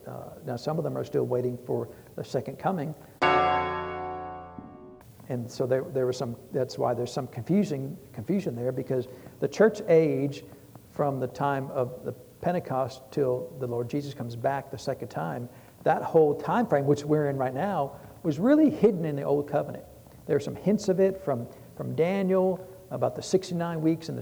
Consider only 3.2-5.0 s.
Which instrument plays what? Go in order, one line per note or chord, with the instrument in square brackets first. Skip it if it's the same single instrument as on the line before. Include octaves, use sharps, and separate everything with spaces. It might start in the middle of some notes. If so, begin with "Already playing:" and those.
[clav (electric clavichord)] F2 D3 C#5 [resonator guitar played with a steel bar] F#4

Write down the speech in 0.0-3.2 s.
Uh, now, some of them are still waiting for the second coming.